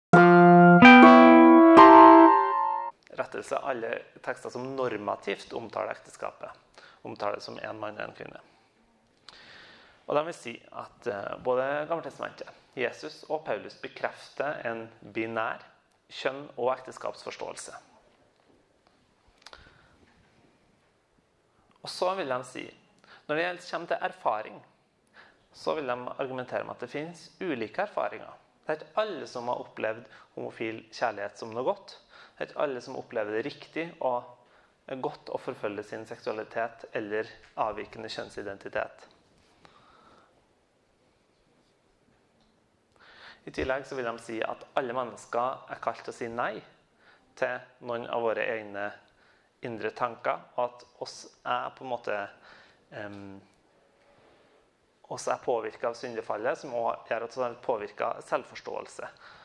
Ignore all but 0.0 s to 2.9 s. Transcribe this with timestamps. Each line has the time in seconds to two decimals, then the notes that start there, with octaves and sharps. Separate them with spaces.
0.13 F3 F5 D6
0.82 B3 G5
1.02 E4 C#5
1.77 G4 A5 A#5 C6